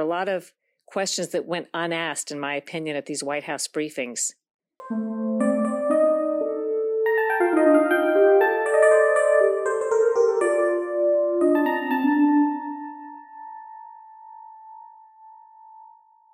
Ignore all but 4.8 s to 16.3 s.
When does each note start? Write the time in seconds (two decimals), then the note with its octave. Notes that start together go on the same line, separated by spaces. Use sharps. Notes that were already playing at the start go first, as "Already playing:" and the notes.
Already playing: C5
4.90 A3
5.40 C4 D5
5.65 D5
5.90 D#4 D#5
6.41 A4
7.06 A#5
7.18 A5
7.30 G5
7.40 F4 F5
7.53 D#4 D#5
7.65 D4
7.74 F5
7.78 D#4
7.91 F4 G5
8.04 F4
8.15 G4
8.40 A4 A5
8.66 D5
8.74 D#5
8.82 D5
8.91 C5
9.16 D5
9.41 G4
9.66 A4 C5
9.81 C5
9.91 A4 A#4
10.04 A#4
10.15 G4 A#4
10.28 A4
10.41 F4 D5
11.41 D4 D#5
11.55 A5
11.65 C4 A#5
11.90 C4 A5
12.04 D4
12.16 D4
12.28 D4